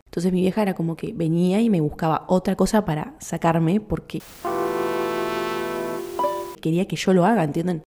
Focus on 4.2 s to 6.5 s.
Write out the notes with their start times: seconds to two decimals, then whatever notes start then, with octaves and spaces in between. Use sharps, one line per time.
4.45 B2 E3 A3 E4 F4 G4
6.19 D5 B5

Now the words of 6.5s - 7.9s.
quería que yo lo haga, ¿entienden?